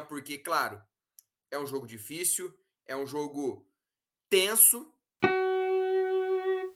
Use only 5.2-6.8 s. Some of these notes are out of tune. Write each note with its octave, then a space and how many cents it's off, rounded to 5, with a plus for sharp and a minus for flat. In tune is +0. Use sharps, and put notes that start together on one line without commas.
F#4 +30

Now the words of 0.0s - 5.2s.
Porque, claro, é um jogo difícil, é um jogo tenso